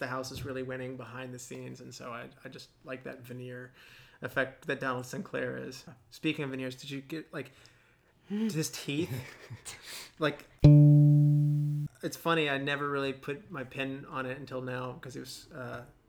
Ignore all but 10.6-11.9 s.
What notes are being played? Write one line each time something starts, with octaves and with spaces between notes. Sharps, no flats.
D3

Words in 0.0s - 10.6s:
The house is really winning behind the scenes, and so I, I just like that veneer effect that Donald Sinclair is. Speaking of veneers, did you get like his teeth? like